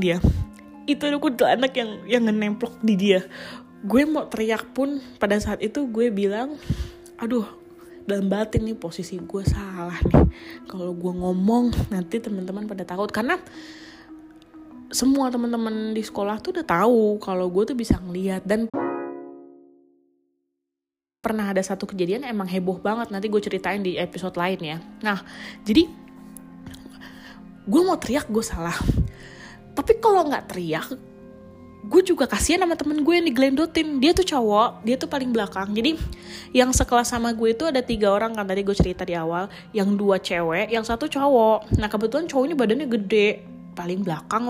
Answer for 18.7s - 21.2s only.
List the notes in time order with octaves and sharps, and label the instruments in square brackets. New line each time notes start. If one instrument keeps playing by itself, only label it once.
[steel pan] C#4 D#4 F4 G#4 B4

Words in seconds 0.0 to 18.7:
dia itu ada kuntilanak yang yang ngenemplok di dia. Gue mau teriak pun pada saat itu gue bilang aduh dalam batin nih posisi gue salah nih. Kalau gue ngomong nanti teman-teman pada takut. Karena semua teman-teman di sekolah tuh udah tahu kalau gue tuh bisa ngeliat dan